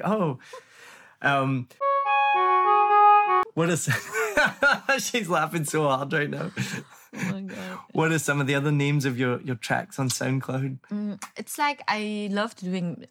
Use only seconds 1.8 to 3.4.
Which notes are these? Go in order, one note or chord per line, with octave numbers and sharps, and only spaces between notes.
C#5
G#5
F#4
G#4
G#4
F#4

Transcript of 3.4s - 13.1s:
what is She's laughing so hard right now. Oh my god. What are some of the other names of your, your tracks on SoundCloud? It's like I love doing